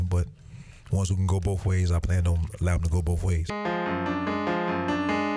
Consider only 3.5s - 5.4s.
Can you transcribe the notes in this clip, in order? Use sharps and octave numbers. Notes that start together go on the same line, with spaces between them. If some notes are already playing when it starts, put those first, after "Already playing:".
Already playing: G#3
F3
F#2
D4
G#3
F3
F#2
D4
G#3